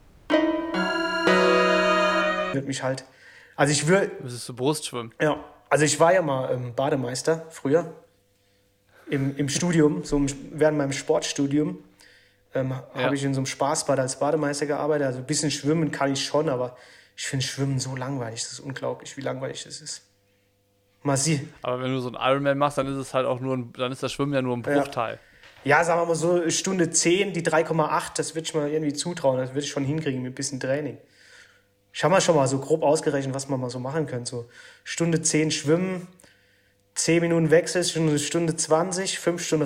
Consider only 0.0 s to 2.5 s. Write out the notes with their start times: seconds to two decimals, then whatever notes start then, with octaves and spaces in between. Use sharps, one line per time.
0.30 D#4 E4 D#5
0.74 F#3 E4 F6
1.27 F#3 B4 D#5